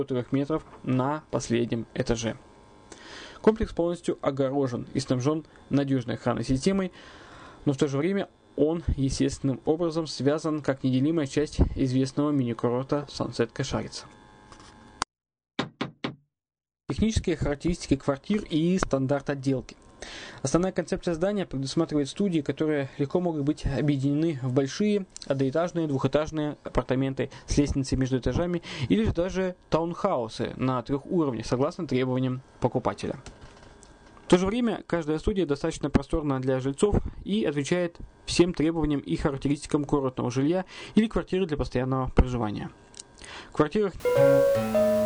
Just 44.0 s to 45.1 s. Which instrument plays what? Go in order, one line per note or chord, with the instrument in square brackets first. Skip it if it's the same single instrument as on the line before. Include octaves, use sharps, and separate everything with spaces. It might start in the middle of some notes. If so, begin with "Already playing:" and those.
[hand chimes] B4
[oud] C#3 [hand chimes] C#5
[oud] A2
[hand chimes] D#5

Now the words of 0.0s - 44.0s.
3 метров на последнем этаже. Комплекс полностью огорожен и снабжен надежной охранной системой, но в то же время он естественным образом связан как неделимая часть известного мини-курорта Sunset Кашарица. Технические характеристики квартир и стандарт отделки. Основная концепция здания предусматривает студии, которые легко могут быть объединены в большие одноэтажные, двухэтажные апартаменты с лестницей между этажами или же даже таунхаусы на трех уровнях, согласно требованиям покупателя. В то же время каждая студия достаточно просторна для жильцов и отвечает всем требованиям и характеристикам курортного жилья или квартиры для постоянного проживания. В квартирах